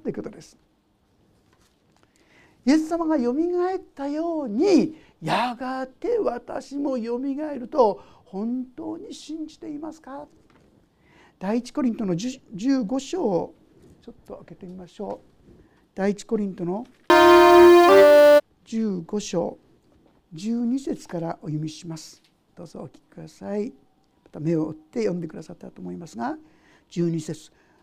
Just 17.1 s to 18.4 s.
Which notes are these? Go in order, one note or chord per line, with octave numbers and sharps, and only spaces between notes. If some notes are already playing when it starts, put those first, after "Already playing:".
Already playing: D#4 F4
D4 G4